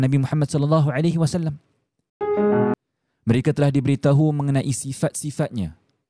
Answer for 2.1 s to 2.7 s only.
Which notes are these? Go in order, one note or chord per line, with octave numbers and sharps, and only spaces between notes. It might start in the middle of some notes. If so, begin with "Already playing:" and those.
G#4
G#3
B2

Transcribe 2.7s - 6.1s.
Mereka telah diberitahu mengenai sifat-sifatnya,